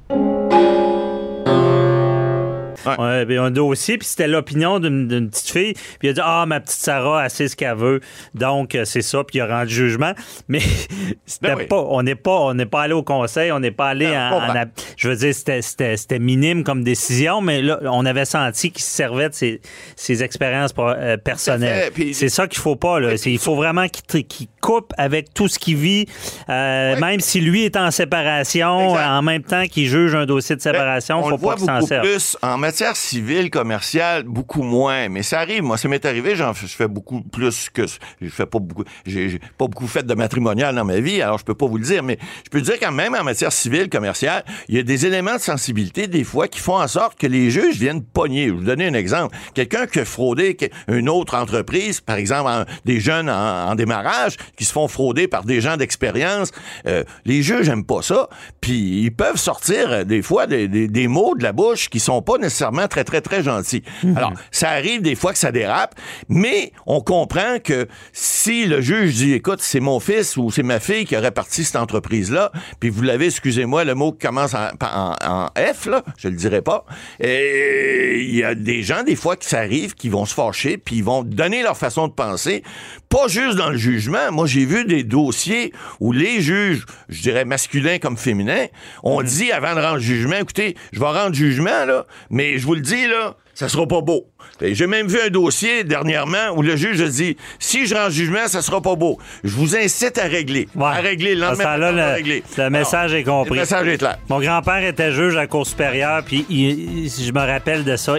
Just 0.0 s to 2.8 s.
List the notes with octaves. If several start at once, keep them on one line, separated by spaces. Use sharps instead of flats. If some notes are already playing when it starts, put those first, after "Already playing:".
G#3 C4 C#4
G3 F4 G#5
C3 F3 C#5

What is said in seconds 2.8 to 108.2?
Ouais. On avait un dossier, puis c'était l'opinion d'une d'une petite fille. Puis il a dit Ah, ma petite Sarah, elle sait ce qu'elle veut. Donc, euh, c'est ça. Puis il a rendu jugement. Mais c'était Ben oui. pas, on n'est pas, on n'est pas allé au conseil, on n'est pas allé Non, en, je en veux dire, c'était- c'était c'était minime comme décision, mais là, on avait senti qu'il se servait de ses, ses expériences euh, personnelles. C'est ça qu'il faut pas. Là. C'est- il faut vraiment qu'il coupe avec tout ce qu'il vit, euh, Ouais. même si lui est en séparation, Exact. en même temps qu'il juge un dossier de séparation, On faut pas s'en plus en matière civile, commerciale, beaucoup moins. Mais ça arrive. Moi, ça m'est arrivé. J'en je fais beaucoup plus que je fais pas beaucoup. J'ai j'ai pas beaucoup fait de matrimonial dans ma vie, alors je peux pas vous le dire. Mais je peux dire quand même en matière civile, commerciale, il y a des éléments de sensibilité des fois qui font en sorte que les juges viennent pogner. Je vais vous donner un exemple. Quelqu'un qui a fraudé une autre entreprise, par exemple en- des jeunes en, en démarrage qui se font frauder par des gens d'expérience, euh, les juges aiment pas ça. Puis ils peuvent sortir euh, des fois des, des- des mots de la bouche qui sont pas nécessairement très très très gentils. Alors ça arrive des fois que ça dérape, mais on comprend que si le juge dit écoute c'est mon fils ou c'est ma fille qui aurait parti cette entreprise là, puis vous l'avez excusez-moi le mot qui commence en, en- en F là, je le dirai pas. Et il y a des gens des fois qui ça arrive qui vont se fâcher puis ils vont donner leur façon de penser, pas juste dans le jugement. Moi j'ai vu des dossiers où les juges, je dirais masculins comme féminins, ont dit avant de rendre jugement, écoutez, je vais rendre jugement là, mais je vous le dis là, ça sera pas beau. Et J'ai même vu un dossier dernièrement où le juge a dit si je rends jugement, ça sera pas beau. Je vous incite à régler, Ouais. à régler le À ce lendemain. temps-là, on va le- régler. le message est compris. Le message est clair. Mon grand-père était juge à la Cour supérieure, puis il- je me rappelle de ça.